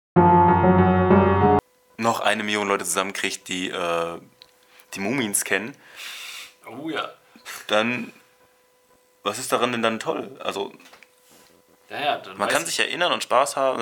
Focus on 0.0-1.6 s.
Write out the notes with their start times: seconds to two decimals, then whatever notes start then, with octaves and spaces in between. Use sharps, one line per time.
0.16 F#2 F3
0.48 F#2
0.63 F#3
0.78 F#2
1.10 F#2 G3
1.41 D3 G#3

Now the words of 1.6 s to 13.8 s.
noch eine Million Leute zusammenkriegt, die äh, die Mumins kennen, Oh ja. dann was ist daran denn dann toll? Also Ja, ja, Man kann ich- sich erinnern und Spaß haben.